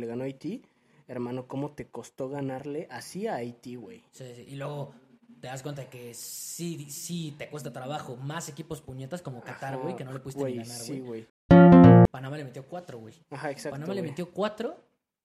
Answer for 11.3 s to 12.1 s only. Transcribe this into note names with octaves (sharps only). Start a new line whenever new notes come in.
F3 C#4
C4
A#2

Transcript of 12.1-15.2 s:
Panamá le metió cuatro, güey. Ajá, exacto. Panamá le metió cuatro